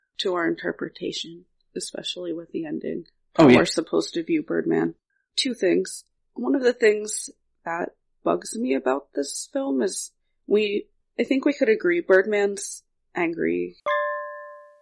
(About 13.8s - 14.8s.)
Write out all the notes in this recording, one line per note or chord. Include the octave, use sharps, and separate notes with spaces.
D5 C6 G#6 A6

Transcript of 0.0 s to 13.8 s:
to our interpretation, especially with the ending. Oh, yeah. We're supposed to view Birdman. Two things. One of the things that bugs me about this film is we, I think we could agree Birdman's angry.